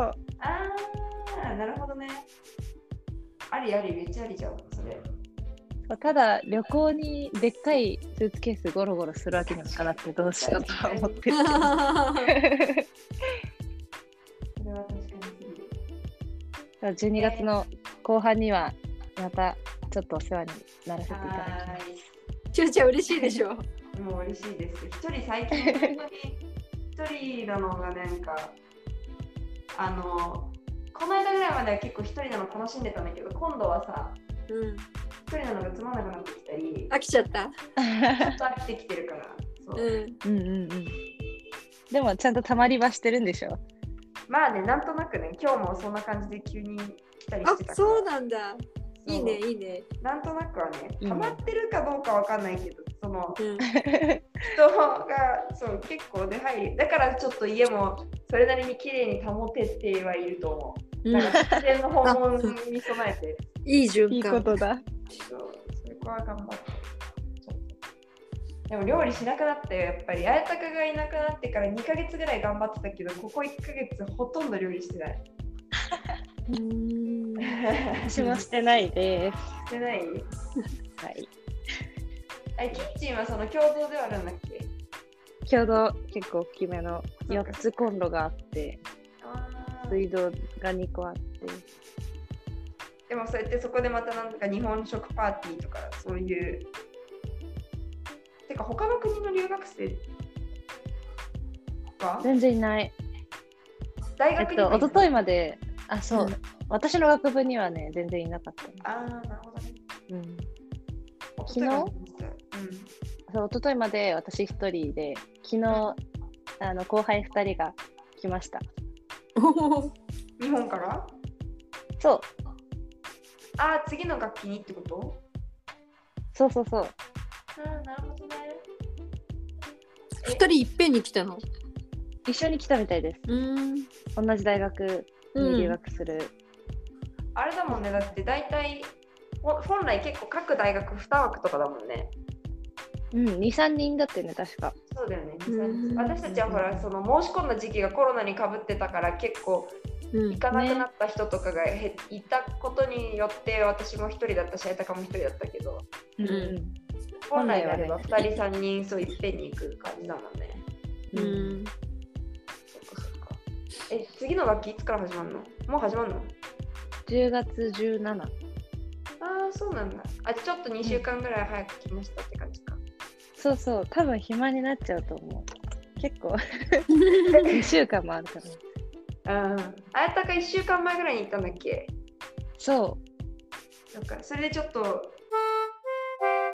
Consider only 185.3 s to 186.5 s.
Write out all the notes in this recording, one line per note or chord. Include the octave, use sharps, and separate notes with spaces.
A4
C5
G4 C5 F5 G5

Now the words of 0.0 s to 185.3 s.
ああ、なるほどね。ありあり、めっちゃありじゃん、それ。ただ、旅行にでっかいスーツケースゴロゴロするわけにもいかなくてどうしようとは思ってるけど。それは確かにすぎる。12月の 後半にはまたちょっとお世話にならせていただきはます。ちゅうちゃん嬉しいでしょ。もう嬉しいです。一人最近、本当に一人なのがなんか、あの、この間ぐらいまでは結構一人なの楽しんでたんだけど、今度はさ、うん。一人なのがつまんなくなってきたり、飽きちゃった？ちょっと飽きてきてるから、そう。うん。うんうんうん。でもちゃんとたまりはしてるんでしょ？まあね、なんとなくね、今日もそんな感じで急に来たりあしてたから。そうなんだ。いいね、いいね。なんとなくはね、いいねハマってるかどうかわかんないけど、そのうん、人がそう結構出入り、だからちょっと家もそれなりに綺麗に保ててはいると思う。うんだから自然の訪問に備えて、いい循いいこ環。とだ。そうそこは頑張って。でも料理しなくなったよ、やっぱり。あやたかがいなくなってから2ヶ月ぐらい頑張ってたけど、ここ1ヶ月ほとんど料理してない。うん私もしてないです。してない？はい。あキッチンはその共同ではあるんだっけ？共同結構大きめのそうか4つコンロがあって、水道が2個あって。でもそうやってそこでまたなんか日本食パーティーとかそういう。てか他の国の留学生は全然いない。えっと、大学にはい一昨日まで、あ、そう、うん私の学部にはね、全然いなかったね、ああ、なるほどね。うん。昨日？うん。そう、一昨日まで私一人で、昨日、あの後輩二人が来ました。日本から？そう、ああ、次の楽器にってこと？そうそうそう。ああ、なるほどね。二人いっぺんに来たの？一緒に来たみたいです。うん。同じ大学に留学する。あれだもんね、だって大体、ほ本来結構各大学2枠とかだもんね。うん、2、3人だってね、確か。そうだよね。うん私たちはほら、その申し込んだ時期がコロナにかぶってたから結構うん行かなくなった人とかがへいたことによって私も一人だったし、あやたかも一人だったけど、うんん 本来であれば本2人3人そういっぺんに行く感じだもんね。ううんっかそっか。え、次の楽器いつから始まるの？もう始まるの？10月17。ああ、そうなんだ。あ、ちょっと2週間ぐらい早く来ましたって感じか。そうそう、多分暇になっちゃうと思う。結構、2週間もあるから。うん。あやたか1週間前ぐらいに行ったんだっけ？そそっか。それでちょっと